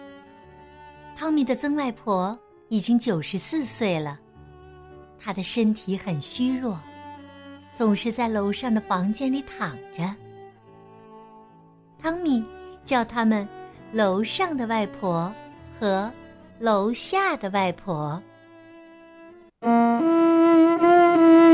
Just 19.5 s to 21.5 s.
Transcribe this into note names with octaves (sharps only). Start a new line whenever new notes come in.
A#3
E4
F4
E4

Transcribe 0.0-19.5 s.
汤米的曾外婆已经九十四岁了，她的身体很虚弱，总是在楼上的房间里躺着。汤米叫他们“楼上的外婆”和“楼下的外婆”。